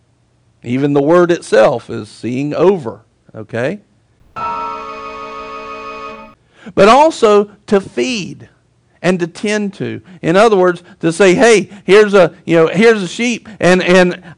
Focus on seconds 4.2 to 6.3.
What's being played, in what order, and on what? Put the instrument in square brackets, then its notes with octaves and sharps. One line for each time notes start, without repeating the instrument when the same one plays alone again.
[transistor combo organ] A3 C#4 D#5 [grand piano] A#5 E6